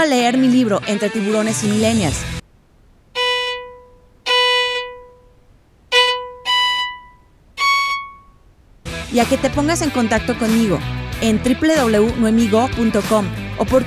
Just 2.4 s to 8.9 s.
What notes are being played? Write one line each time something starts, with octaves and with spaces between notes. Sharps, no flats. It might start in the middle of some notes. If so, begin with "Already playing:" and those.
B4
B4
B4
B5
C#6